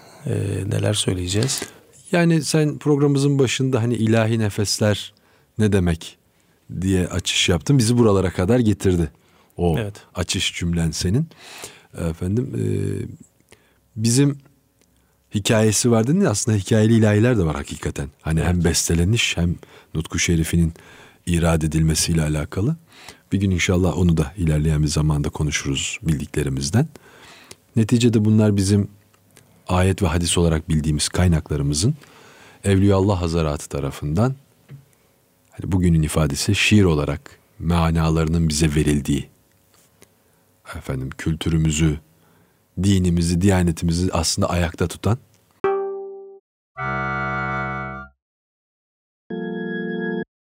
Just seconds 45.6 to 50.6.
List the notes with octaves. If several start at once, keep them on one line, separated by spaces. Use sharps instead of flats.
G4
C2 C3 E5 F#5 D6 F6
F3 G3 A#3 F4 A4 G#6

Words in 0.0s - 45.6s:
e, neler söyleyeceğiz? Yani sen programımızın başında hani ilahi nefesler ne demek diye açış yaptın. Bizi buralara kadar getirdi. O Evet. açış cümlen senin. Efendim bizim hikayesi var dedin aslında hikayeli ilahiler de var hakikaten. Hani hem besteleniş hem Nutku Şerif'inin irad edilmesiyle alakalı. Bir gün inşallah onu da ilerleyen bir zamanda konuşuruz bildiklerimizden. Neticede bunlar bizim ayet ve hadis olarak bildiğimiz kaynaklarımızın Evliyaullah Hazaratı tarafından hani bugünün ifadesi şiir olarak manalarının bize verildiği efendim kültürümüzü, dinimizi, diyanetimizi aslında ayakta tutan